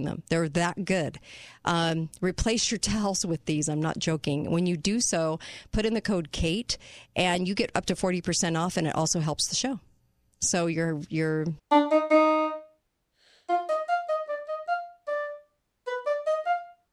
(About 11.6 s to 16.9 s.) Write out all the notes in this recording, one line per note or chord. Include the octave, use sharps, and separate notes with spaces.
D4
D#4
D#4
F4
D#5
F5
D#5
D5
D#5
F5
D5
B4
D5
D#5
F5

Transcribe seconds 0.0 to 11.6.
them. They're that good. Um, replace your towels with these. I'm not joking. When you do so, put in the code Kate, and you get up to 40% off, and it also helps the show. So you're you're